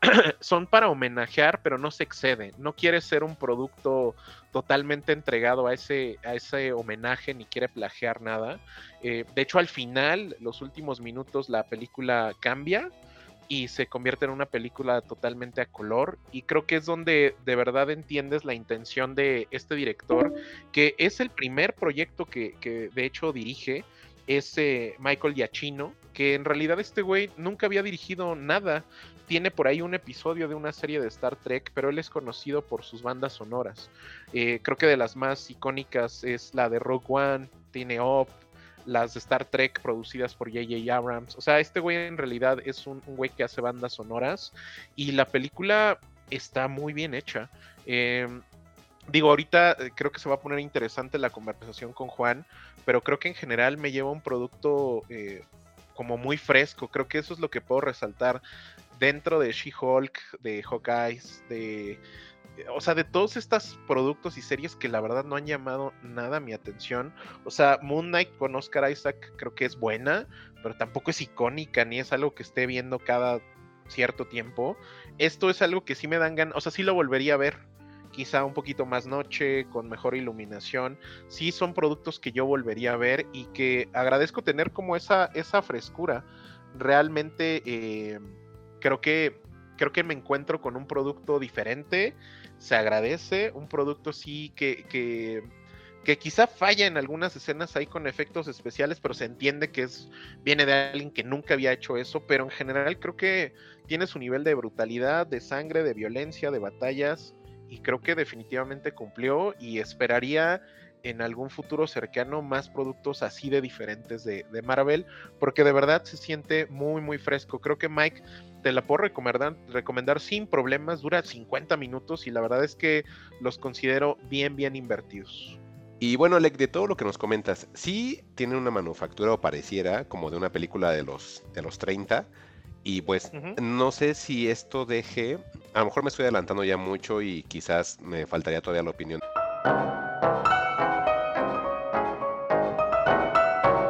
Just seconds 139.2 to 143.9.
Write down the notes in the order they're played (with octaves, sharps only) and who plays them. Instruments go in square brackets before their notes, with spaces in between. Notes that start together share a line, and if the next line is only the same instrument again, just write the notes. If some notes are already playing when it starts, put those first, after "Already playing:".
Already playing: [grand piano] D#5 D#6
E5 E6
[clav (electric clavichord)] C#2 C3 D#3 [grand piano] F#5 F#6
[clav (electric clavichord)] C2 C3 E3
[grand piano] E6
F#5 F#6
[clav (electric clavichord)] C#3 E3 C4
[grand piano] D#5 D#6
[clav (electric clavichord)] C#2 C3 F#3 C4 E4
[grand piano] D#6
C#5 C#6
[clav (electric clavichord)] A2 F#3 C#4 G#4
[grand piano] C#5 C#6
[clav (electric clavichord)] G#1 G#2 D#3 G#3 D#4
[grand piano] D#5 D#6
E5 E6
[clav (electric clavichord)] E2 C3 F#3 A3 D#4 [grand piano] F#5 F#6
[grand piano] E5 E6
[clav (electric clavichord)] C2 C3 D#3 F#3 [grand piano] C#5 C#6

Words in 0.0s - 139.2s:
son para homenajear, pero no se exceden. No quiere ser un producto totalmente entregado a ese, a ese homenaje ni quiere plagiar nada. Eh, de hecho, al final, los últimos minutos, la película cambia y se convierte en una película totalmente a color y creo que es donde de verdad entiendes la intención de este director que es el primer proyecto que, de hecho dirige es eh, Michael Giacchino que en realidad este güey nunca había dirigido nada. Tiene por ahí un episodio de una serie de Star Trek pero él es conocido por sus bandas sonoras. Eh, creo que de las más icónicas es la de Rogue One tiene Up las de Star Trek producidas por J.J. Abrams. O sea, este güey en realidad es un, güey que hace bandas sonoras y la película está muy bien hecha. Eh, digo, ahorita eh, creo que se va a poner interesante la conversación con Juan, pero creo que en general me lleva un producto eh, como muy fresco. Creo que eso es lo que puedo resaltar dentro de She-Hulk, de Hawkeyes, de o sea, de todos estos productos y series que la verdad no han llamado nada mi atención. O sea, Moon Knight con Oscar Isaac creo que es buena, pero tampoco es icónica ni es algo que esté viendo cada cierto tiempo. Esto es algo que sí me dan ganas, o sea, sí lo volvería a ver. Quizá un poquito más noche, con mejor iluminación. Sí son productos que yo volvería a ver y que agradezco tener como esa, esa frescura. Realmente eh, creo que creo que me encuentro con un producto diferente, se agradece, un producto sí que, que, que, quizá falla en algunas escenas ahí con efectos especiales, pero se entiende que es, viene de alguien que nunca había hecho eso, pero en general creo que tiene su nivel de brutalidad, de sangre, de violencia, de batallas, y creo que definitivamente cumplió y esperaría en algún futuro cercano más productos así de diferentes de, de, Marvel, porque de verdad se siente muy, muy fresco. Creo que Mike te la puedo recomendar, recomendar sin problemas, dura 50 minutos y la verdad es que los considero bien, bien invertidos. Y bueno, Alec, de todo lo que nos comentas, sí tiene una manufactura o pareciera como de una película de los, de los 30. Y pues no sé si esto deje, a lo mejor me estoy adelantando ya mucho y quizás me faltaría todavía la opinión